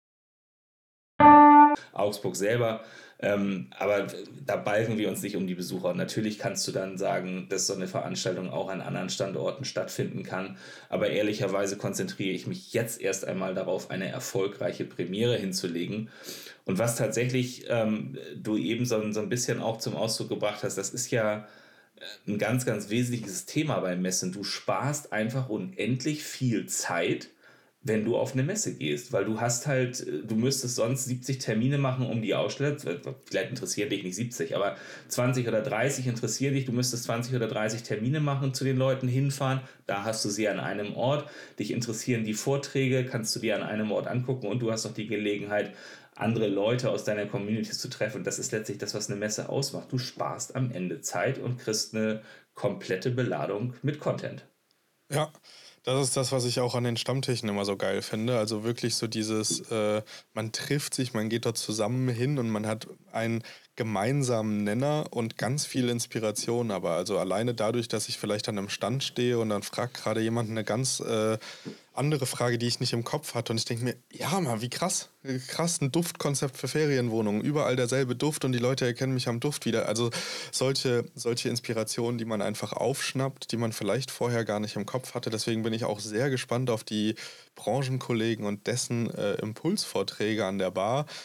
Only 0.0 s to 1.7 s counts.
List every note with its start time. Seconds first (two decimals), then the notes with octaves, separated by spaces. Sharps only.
1.20 D4